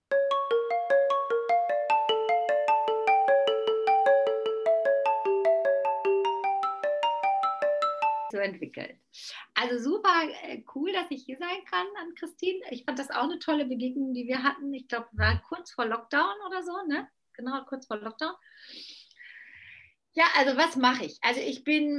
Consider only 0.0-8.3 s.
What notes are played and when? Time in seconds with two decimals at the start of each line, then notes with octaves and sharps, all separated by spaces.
0.11 C#5
0.31 C#6
0.51 A#4
0.71 F5
0.90 C#5
1.10 C#6
1.30 A#4
1.49 F5
1.69 D5
1.90 A5
2.09 A4
2.29 F5
2.49 D5
2.68 A5
2.88 A4
3.07 G5
3.28 C#5
3.47 A4
3.67 A4
3.87 G5
4.06 C#5
4.27 A4
4.46 A4
4.66 E5
4.85 C#5
5.06 A5
5.25 G4
5.45 E5
5.65 C#5
5.85 A5
6.05 G4
6.25 A#5
6.44 G5
6.63 E6
6.83 D5
7.03 A#5
7.23 G5
7.43 E6
7.62 D5
7.82 E6
8.02 A5